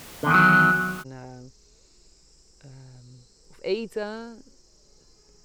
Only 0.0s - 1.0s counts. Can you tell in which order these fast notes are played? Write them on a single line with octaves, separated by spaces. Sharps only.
D3 E2 D#3 F#3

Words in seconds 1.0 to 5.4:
Uh, um, of eten